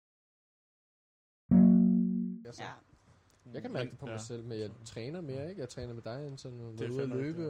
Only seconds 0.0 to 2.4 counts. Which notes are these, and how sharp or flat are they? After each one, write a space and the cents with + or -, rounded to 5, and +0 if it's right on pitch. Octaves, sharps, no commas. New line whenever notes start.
F#3 +0 A#3 +0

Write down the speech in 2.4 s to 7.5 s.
Altså, Ja. Jeg kan mærke det på mig Ja. selv, men jeg træner mere, ikke? Jeg træner med dig, end sådan Det noget ude at løbe ja.